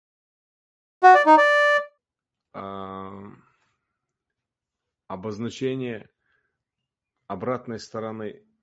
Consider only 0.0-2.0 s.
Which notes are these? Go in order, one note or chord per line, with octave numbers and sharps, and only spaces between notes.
F#4
D5
D#4
D5